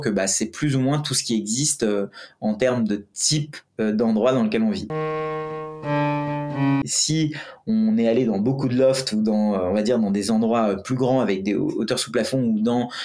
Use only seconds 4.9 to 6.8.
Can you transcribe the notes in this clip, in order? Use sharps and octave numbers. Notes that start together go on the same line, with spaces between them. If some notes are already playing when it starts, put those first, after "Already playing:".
Already playing: D#3
D3
C#3